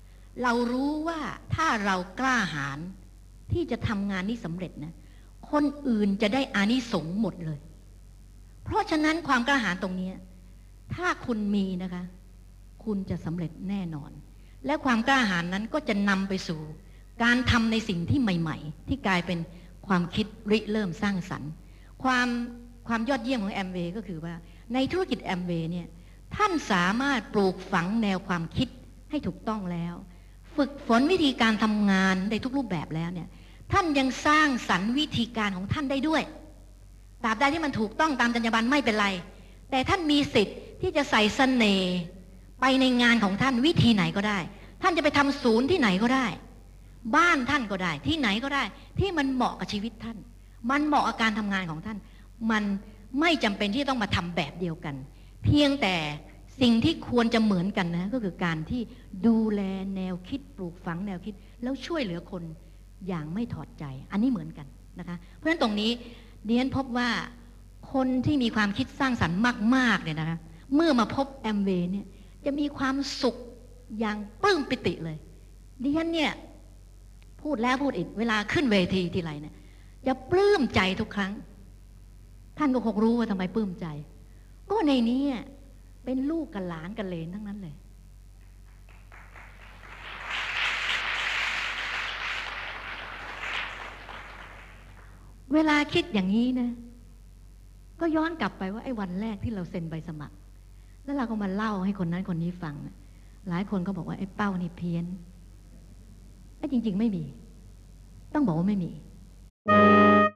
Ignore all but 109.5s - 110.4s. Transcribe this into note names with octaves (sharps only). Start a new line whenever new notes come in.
G2 G#3 D#5